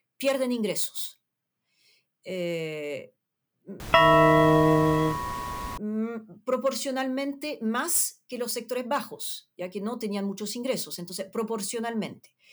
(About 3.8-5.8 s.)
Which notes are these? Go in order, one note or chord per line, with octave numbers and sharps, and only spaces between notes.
D#3 E5 B5 C#6 A#6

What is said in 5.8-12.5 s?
proporcionalmente más que los sectores bajos, ya que no tenían muchos ingresos, entonces proporcionalmente.